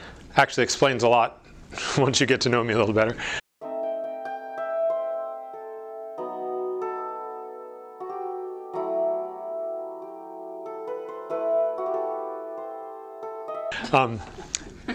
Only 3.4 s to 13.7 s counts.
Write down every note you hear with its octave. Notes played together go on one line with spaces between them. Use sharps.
A3 C4 D#4 E5
G5
G5
G5
E5
C5
A4
F#3 B3 D#4
A4
F#4
G4
F#3 A3 E4
G4
A4
B4
C5
A3 E4 B4
F#4
G4
A4
C5
A4
D#5
E5